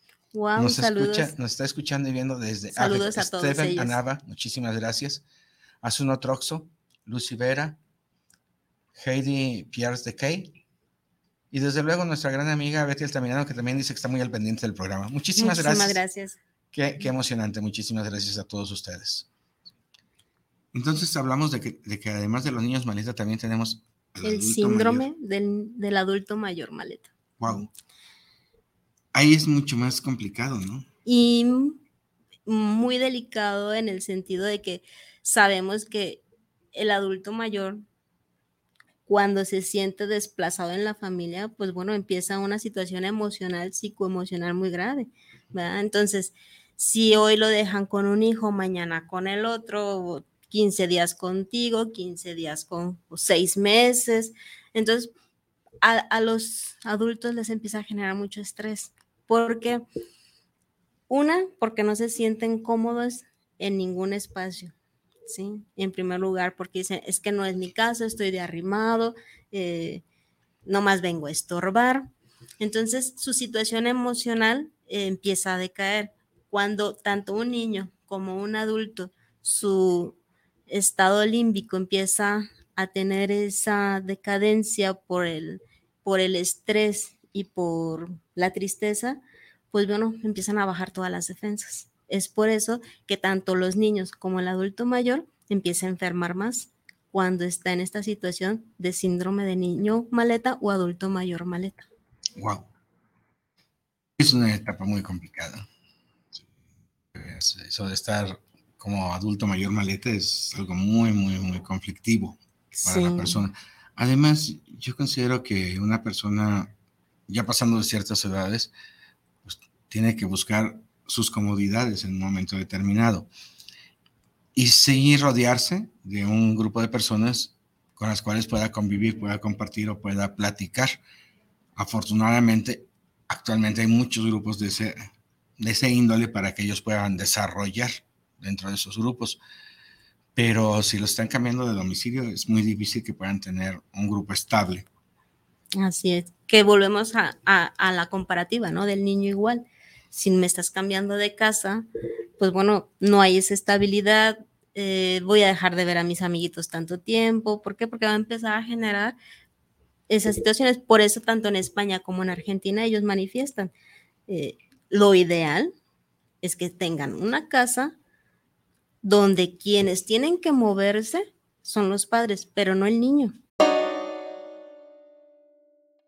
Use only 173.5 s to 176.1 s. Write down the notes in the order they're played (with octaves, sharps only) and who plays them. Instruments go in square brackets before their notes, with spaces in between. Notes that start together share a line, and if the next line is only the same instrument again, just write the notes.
[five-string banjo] D4 D#4 F#4 C#5 D#5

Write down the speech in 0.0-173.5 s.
Wow, nos, saludos. escucha, nos está escuchando y viendo desde Saludos África. a todos ellos. Anava, muchísimas gracias. Asuno Troxo, Lucy Vera, Heidi Pierce de Kay. Y desde luego nuestra gran amiga Betty Altamirano, que también dice que está muy al pendiente del programa. Muchísimas, Muchísimas gracias. gracias. Qué, qué emocionante. Muchísimas gracias a todos ustedes. Entonces hablamos de que, de que además de los niños maleta también tenemos El síndrome del adulto mayor maleta. Wow. Ahí es mucho más complicado, ¿no? Y muy delicado en el sentido de que sabemos que el adulto mayor, cuando se siente desplazado en la familia, pues bueno, empieza una situación emocional, psicoemocional muy grave, ¿verdad? Entonces, si hoy lo dejan con un hijo, mañana con el otro, 15 días contigo, 15 días con o seis meses, entonces a los adultos les empieza a generar mucho estrés, porque una, porque no se sienten cómodos en ningún espacio, ¿sí? En primer lugar, porque dicen, es que no es mi casa, estoy de arrimado, eh, no más vengo a estorbar. Entonces, su situación emocional eh, empieza a decaer. Cuando tanto un niño como un adulto, su estado límbico empieza a tener esa decadencia por el, por el estrés y por la tristeza, pues bueno, empiezan a bajar todas las defensas. Es por eso que tanto los niños como el adulto mayor empieza a enfermar más cuando está en esta situación de síndrome de niño maleta o adulto mayor maleta. Wow. Es una etapa muy complicada. Es- Eso de estar como adulto mayor maleta es algo muy, muy, muy conflictivo para la Sí. persona. Además, yo considero que una persona ya pasando de ciertas edades, pues, tiene que buscar sus comodidades en un momento determinado y seguir rodearse de un grupo de personas con las cuales pueda convivir, pueda compartir o pueda platicar. Afortunadamente, actualmente hay muchos grupos de ese, de ese índole para que ellos puedan desarrollar dentro de esos grupos. Pero si lo están cambiando de domicilio, es muy difícil que puedan tener un grupo estable. Así es, que volvemos a, la comparativa, ¿no? Del niño igual. Si me estás cambiando de casa, pues bueno, no hay esa estabilidad, eh, voy a dejar de ver a mis amiguitos tanto tiempo. ¿Por qué? Porque va a empezar a generar esas situaciones. Por eso, tanto en España como en Argentina, ellos manifiestan. eh, lo ideal es que tengan una casa donde quienes tienen que moverse son los padres, pero no el niño.